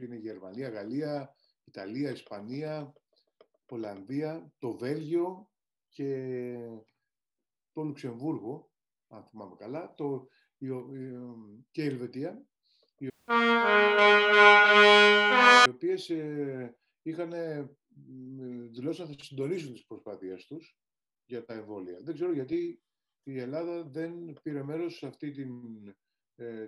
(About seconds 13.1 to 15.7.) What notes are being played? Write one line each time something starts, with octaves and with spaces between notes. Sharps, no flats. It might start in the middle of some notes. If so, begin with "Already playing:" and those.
A#3
G#3
G#3
G#3
G#3
B3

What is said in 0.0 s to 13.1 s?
Είναι η Γερμανία, Γαλλία, Ιταλία, Ισπανία, Ολλανδία, το Βέλγιο και το Λουξεμβούργο, αν θυμάμαι καλά, το, και η Ελβετία, οι